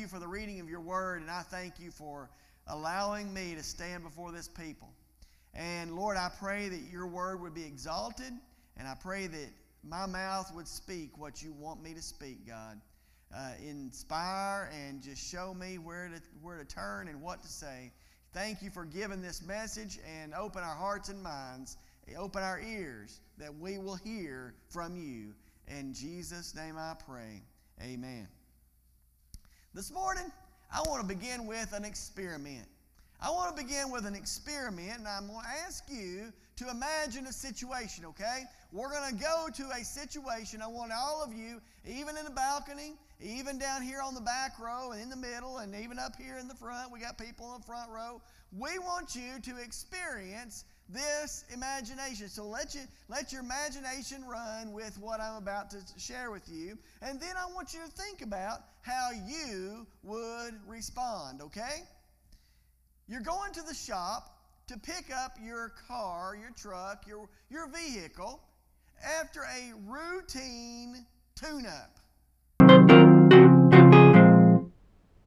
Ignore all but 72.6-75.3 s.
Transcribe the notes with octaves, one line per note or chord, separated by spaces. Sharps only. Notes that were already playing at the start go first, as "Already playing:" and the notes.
Already playing: C3 D#3 F#3 C4
C5
D#3 F#3 C4 F4 A#4
C#3 F3 C4 F#4
C#3 F3 C4 F4 F#4
G#4
A#2 F3 G#3 C4